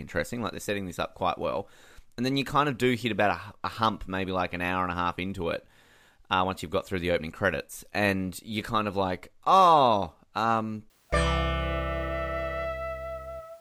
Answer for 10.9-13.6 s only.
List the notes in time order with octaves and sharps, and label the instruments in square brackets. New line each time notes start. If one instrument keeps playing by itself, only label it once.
[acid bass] C2 [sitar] E3 D5 [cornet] E5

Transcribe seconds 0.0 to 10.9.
interesting. Like they're setting this up quite well, and then you kind of do hit about a, a hump, maybe like an hour and a half into it. Uh, once you've got through the opening credits, and you're kind of like, oh, um,